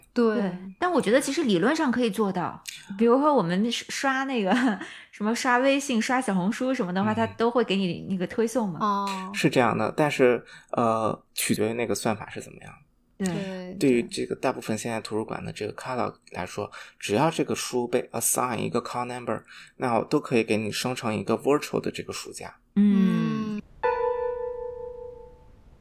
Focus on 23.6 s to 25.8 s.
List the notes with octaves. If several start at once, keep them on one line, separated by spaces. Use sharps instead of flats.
A#4 B4 A5